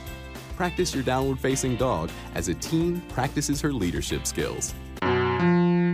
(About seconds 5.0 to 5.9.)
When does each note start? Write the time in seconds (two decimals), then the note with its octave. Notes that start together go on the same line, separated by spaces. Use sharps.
5.02 F#2 B2
5.39 F3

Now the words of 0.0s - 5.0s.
Practice your downward facing dog as a teen practices her leadership skills.